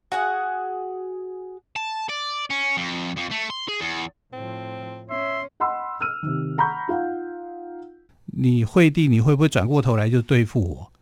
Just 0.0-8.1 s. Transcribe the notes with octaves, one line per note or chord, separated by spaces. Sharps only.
F#4 G#4 F#5
A5
D5
C#4
F2
F2
A3
C6
G#4
E2
A2 F3 C4
C#4 E5 C6
D#5 F#5 B5 C6 E6
E6 F6 D#7
C3 D#3
F#5 A#5 B5 C#6 G6
D#4 F4 F5 F#5